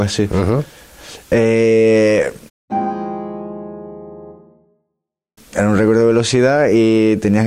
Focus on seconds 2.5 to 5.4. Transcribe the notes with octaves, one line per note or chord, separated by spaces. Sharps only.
D#2 F3 G#3 E4 C#5 G5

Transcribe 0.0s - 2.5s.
así. Eh,